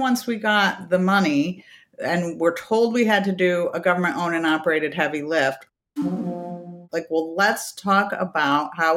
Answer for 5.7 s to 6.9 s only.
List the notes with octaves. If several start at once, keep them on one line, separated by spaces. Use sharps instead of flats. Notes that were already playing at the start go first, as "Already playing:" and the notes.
D4
F3
F#3
A#3
F3